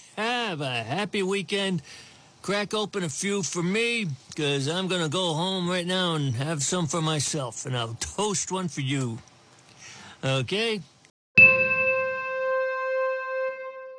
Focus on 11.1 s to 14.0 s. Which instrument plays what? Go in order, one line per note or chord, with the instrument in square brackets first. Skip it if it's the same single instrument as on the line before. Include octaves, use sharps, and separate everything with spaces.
[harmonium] C5 [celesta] E7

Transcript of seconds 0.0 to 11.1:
have a happy weekend. Crack open a few for me because I'm going to go home right now and have some for myself, and I'll toast one for you. Okay?